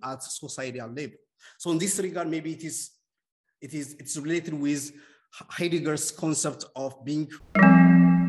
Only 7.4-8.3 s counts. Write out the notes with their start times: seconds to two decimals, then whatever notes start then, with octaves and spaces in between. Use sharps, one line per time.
7.55 G3
7.59 F3
7.63 C4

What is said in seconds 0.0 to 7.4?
at societal level. So in this regard, maybe it is, it is, it's related with Heidegger's concept of being